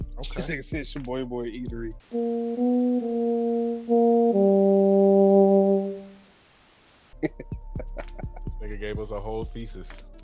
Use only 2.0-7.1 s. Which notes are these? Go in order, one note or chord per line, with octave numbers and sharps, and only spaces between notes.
A#3
B3
A#3
A#3
G3